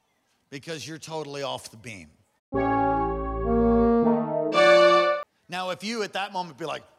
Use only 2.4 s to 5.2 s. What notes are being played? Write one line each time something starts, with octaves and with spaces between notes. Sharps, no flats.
A1 C#4 G4 C#5
A#3
D#3 A3 D#4
F3 C#5 D5 F#5 E7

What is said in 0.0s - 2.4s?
because you're totally off the beam."